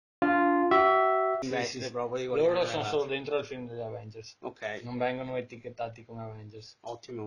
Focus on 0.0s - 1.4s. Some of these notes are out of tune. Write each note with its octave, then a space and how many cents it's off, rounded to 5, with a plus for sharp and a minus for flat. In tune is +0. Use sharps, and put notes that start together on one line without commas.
D4 -20 F4 -5
F#4 +40 E5 +0